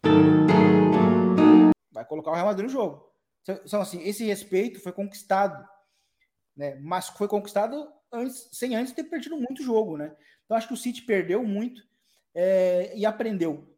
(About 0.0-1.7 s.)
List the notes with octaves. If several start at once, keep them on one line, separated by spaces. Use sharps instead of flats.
G#2 D#3 F#3 A3 A4
G#2 D#3 F#3 A3 G#4
A#2 F#3 A3
A#2 F#3 A3 D#4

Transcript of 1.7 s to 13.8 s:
vai colocar o Real Madrid no jogo. Então, assim, esse respeito foi conquistado, né? Mas foi conquistado antes, sem antes ter perdido muito jogo, né? Então acho que o City perdeu muito é, e aprendeu.